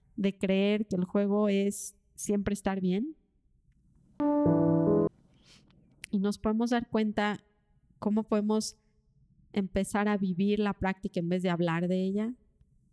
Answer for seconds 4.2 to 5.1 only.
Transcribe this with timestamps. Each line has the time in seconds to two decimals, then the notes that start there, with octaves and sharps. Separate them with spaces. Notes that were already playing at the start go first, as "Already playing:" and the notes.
Already playing: D4
4.46 E3
4.87 G#3